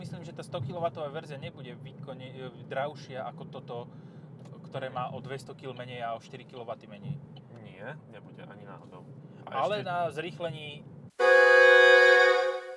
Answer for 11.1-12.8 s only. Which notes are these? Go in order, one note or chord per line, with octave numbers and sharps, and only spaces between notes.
F#4 G#4 B4 C5